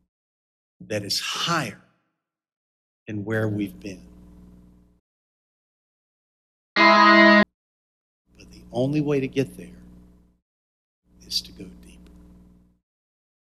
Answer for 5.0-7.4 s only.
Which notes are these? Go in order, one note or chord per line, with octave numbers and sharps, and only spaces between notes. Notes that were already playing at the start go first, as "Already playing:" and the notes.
G#3 E4